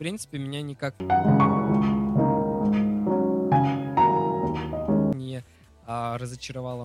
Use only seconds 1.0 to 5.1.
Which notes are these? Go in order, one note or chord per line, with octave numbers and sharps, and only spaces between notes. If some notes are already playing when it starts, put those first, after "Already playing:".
Already playing: F#2
F#5
C#3 G#3
C#6
C#2
C#3 A#3 D#4
G#2
F#3 C#4
C#3 G#5
F#3 A#3 A#5
D#2
D#5
D#3 G#3 C#4